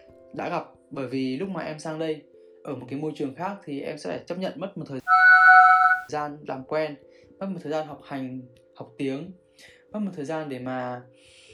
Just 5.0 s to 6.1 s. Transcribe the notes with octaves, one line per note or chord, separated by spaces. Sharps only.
F#5 E6 F#6